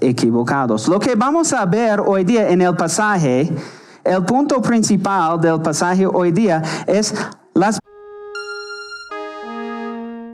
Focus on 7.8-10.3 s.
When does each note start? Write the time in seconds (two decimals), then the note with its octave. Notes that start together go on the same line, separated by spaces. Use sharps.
7.90 G#4
8.35 F6
9.11 D#4 G#4
9.46 A#3